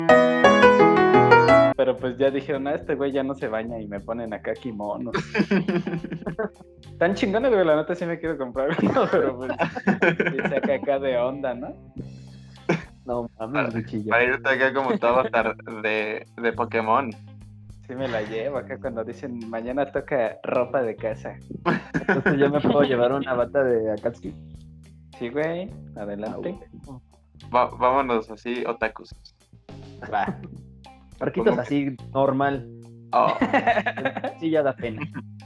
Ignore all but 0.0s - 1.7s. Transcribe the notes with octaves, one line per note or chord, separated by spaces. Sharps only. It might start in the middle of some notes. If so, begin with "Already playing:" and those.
Already playing: E3
B3 D#5
G#3 C#5
B4
E3 G#4
F#4
B2 G#4
A#4
C#4 E5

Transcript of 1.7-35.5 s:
Pero pues ya dijeron, ah, este güey ya no se baña y me ponen acá kimonos. Tan chingones, güey, la neta sí me quiero comprar uno, pero pues saca acá de onda, ¿no? No mames, bichillo. Para irte acá como tu avatar de, de Pokémon. Sí me la llevo acá cuando dicen, mañana toca ropa de casa. Entonces yo me puedo llevar una bata de Akatsuki. Sí, güey, Ah, adelante. Va- vámonos así, otakus. Va. Barquitos ¿Cómo? así, normal. Oh, Sí, ya da pena.